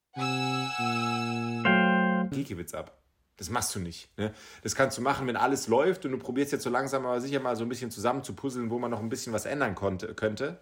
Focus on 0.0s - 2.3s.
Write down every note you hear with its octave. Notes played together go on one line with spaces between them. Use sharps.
C3 F#5 G#5 E6
A#2
F#3 A3 C5 F5 G5